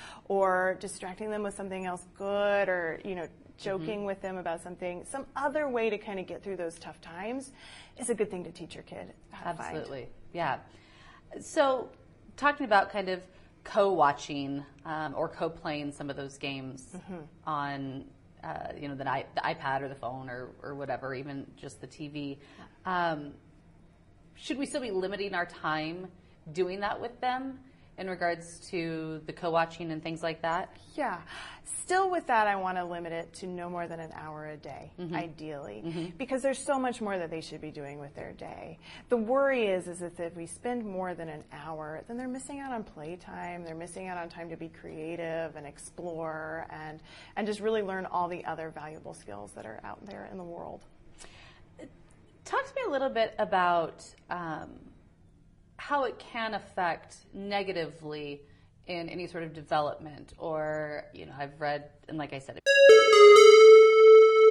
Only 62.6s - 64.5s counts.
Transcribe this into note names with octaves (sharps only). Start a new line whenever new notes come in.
C#5
A4
G#4
A4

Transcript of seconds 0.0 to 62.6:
or distracting them with something else good, or, you know, joking mm-hmm. with them about something, some other way to kind of get through those tough times is a good thing to teach your kid. Absolutely. Yeah. So, talking about kind of co-watching um, or co-playing some of those games mm-hmm. on, uh, you know, the, the, iPad or the phone or, or whatever, even just the TV. Um, should we still be limiting our time doing that with them? In regards to the co-watching and things like that? Yeah. Still with that, I want to limit it to no more than an hour a day, mm-hmm. ideally, mm-hmm. because there's so much more that they should be doing with their day. The worry is, is that if we spend more than an hour, then they're missing out on playtime. They're missing out on time to be creative and explore and, and just really learn all the other valuable skills that are out there in the world. Talk to me a little bit about um, how it can affect negatively in any sort of development or you know i've read and like i said i